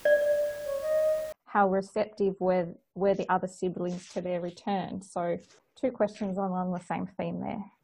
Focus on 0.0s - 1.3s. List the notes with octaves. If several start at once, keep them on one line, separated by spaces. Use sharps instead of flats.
D5
C#5
D#5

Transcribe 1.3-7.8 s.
how receptive were, were the other siblings to their return? So, two questions along the same theme there.